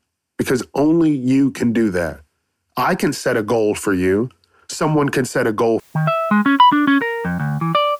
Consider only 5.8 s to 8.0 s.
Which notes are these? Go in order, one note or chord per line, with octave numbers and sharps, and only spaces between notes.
D#3
E5
G#3
C#4
B5
D4
C#4
A#4
F2
D2
E3
D5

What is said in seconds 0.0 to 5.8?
because only you can do that. I can set a goal for you, someone can set a goal